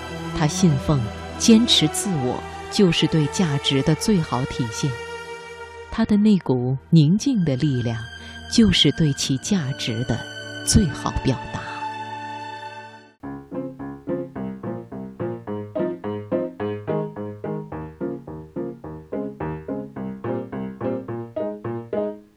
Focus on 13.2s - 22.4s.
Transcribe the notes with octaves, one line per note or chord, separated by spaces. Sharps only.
C#2
C#3 F3 C4
C#2
C#3 F3 C4
C2
A#2 F3
C2
A#2 F3
G#2
F3 C4 D#4
G#2
F3 C4 D#4
G#2
D#3 G#3
G#2
D#3 G#3
D#2
C#3 F3 A#3
D#2
C#3 F3 A#3
D#2
C#3 G#3 C4
D#2
C#3 G#3 C4
C2
A#2 G3 C4
C2
A#2 G3 C4
A#2
G#3 D#4
A#2
G#3 D#4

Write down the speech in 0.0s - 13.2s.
他信奉坚持自我就是对价值的最好体现，他的那股宁静的力量，就是对其价值的最好表达。